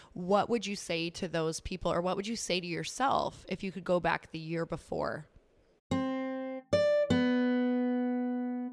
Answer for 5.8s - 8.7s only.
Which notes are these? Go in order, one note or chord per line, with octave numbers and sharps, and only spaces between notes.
C4
D5
B3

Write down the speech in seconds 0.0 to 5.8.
What would you say to those people, or what would you say to yourself if you could go back the year before?